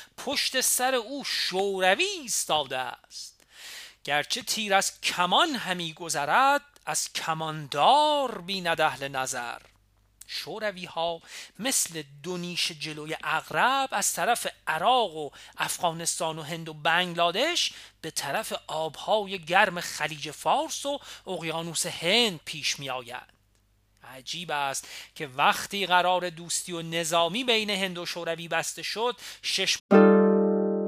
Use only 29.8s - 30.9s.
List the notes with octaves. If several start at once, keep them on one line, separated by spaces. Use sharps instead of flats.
G3 D#4 F4 A4